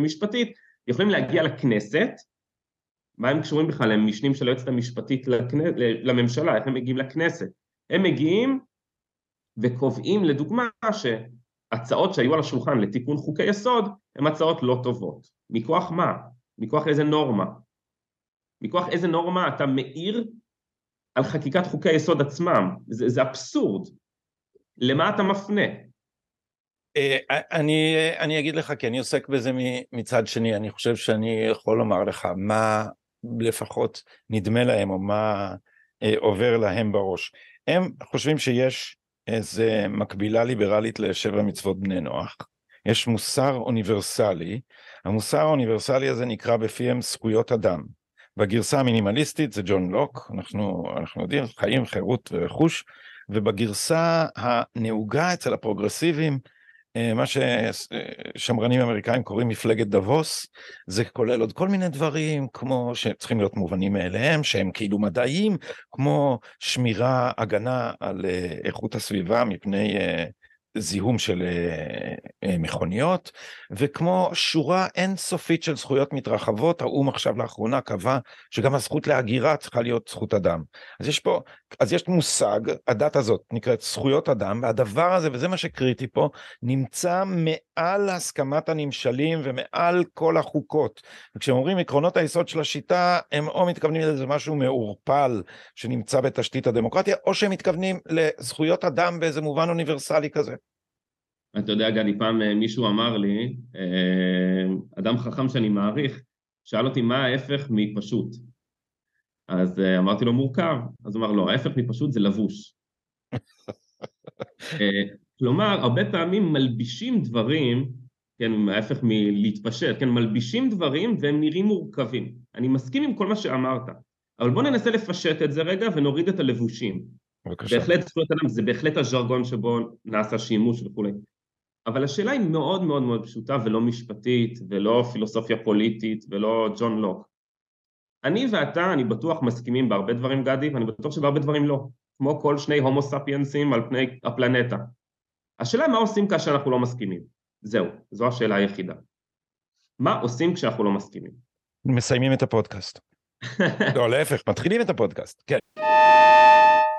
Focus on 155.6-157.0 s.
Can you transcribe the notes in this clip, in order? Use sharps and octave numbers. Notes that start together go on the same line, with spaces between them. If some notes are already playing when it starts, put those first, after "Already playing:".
D#5 A5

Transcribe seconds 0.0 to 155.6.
המשפטית, יכולים להגיע לכנסת, מה הם קשורים בכלל, הם משנים של היועצת המשפטית. לממשלה, איך הם מגיעים לכנסת? הם מגיעים וקובעים לדוגמה שהצעות שהיו על השולחן לתיקון חוקי יסוד הן הצעות לא טובות. מכוח מה? מכוח איזה נורמה? מכוח איזה נורמה אתה מאיר על חקיקת חוקי היסוד עצמם? זה, זה אבסורד. למה אתה מפנה? אה, אני, אני אגיד לך כי אני עוסק בזה מצד שני אני חושב שאני יכול לומר לך מה לפחות נדמה להם או מה אה, עובר להם בראש. הם חושבים שיש איזה מקבילה ליברלית לשבע מצוות בני נוח. יש מוסר אוניברסלי, המוסר האוניברסלי הזה נקרא בפיהם זכויות אדם. בגרסה המינימליסטית זה ג'ון לוק, אנחנו, אנחנו יודעים, חיים, חירות ורכוש, ובגרסה הנהוגה אצל הפרוגרסיבים, מה ששמרנים אמריקאים קוראים מפלגת דבוס, זה כולל עוד כל מיני דברים כמו שצריכים להיות מובנים מאליהם, שהם כאילו מדעיים, כמו שמירה, הגנה על אה, איכות הסביבה מפני אה, זיהום של אה, אה, מכוניות וכמו שורה אינסופית של זכויות מתרחבות האו"ם עכשיו לאחרונה קבע שגם הזכות להגירה צריכה להיות זכות אדם אז יש פה אז יש מושג הדת הזאת נקראת זכויות אדם והדבר הזה וזה מה שקריטי פה נמצא מעל הסכמת הנמשלים ומעל כל החוקות וכשהם אומרים עקרונות היסוד של השיטה הם או מתכוונים לזה משהו מעורפל שנמצא בתשתית הדמוקרטיה או שהם מתכוונים לזכויות אדם באיזה מובן אוניברסלי כזה. אתה יודע גדי, פעם אה, מישהו אמר לי, אה, אדם חכם שאני מעריך, שאל אותי מה ההפך מפשוט. אז אה, אמרתי לו מורכב, אז הוא אמר לא, ההפך מפשוט זה לבוש. כלומר, הרבה פעמים מלבישים דברים, כן, ההפך מלהתפשט, כן, מלבישים דברים והם נראים מורכבים. אני מסכים עם כל מה שאמרת, אבל בוא ננסה לפשט את זה רגע ונוריד את הלבושים. בבקשה. בהחלט זכויות אדם, זה בהחלט הז'רגון שבו נעשה שימוש וכולי. אבל השאלה היא מאוד מאוד מאוד פשוטה ולא משפטית ולא פילוסופיה פוליטית ולא ג'ון לוק. אני ואתה, אני בטוח מסכימים בהרבה דברים גדי, ואני בטוח שבהרבה דברים לא, כמו כל שני הומו ספיינסים על פני הפלנטה. השאלה מה עושים כאשר אנחנו לא מסכימים, זהו, זו השאלה היחידה. מה עושים כשאנחנו לא מסכימים? מסיימים את הפודקאסט. לא, להפך, מתחילים את הפודקאסט, כן.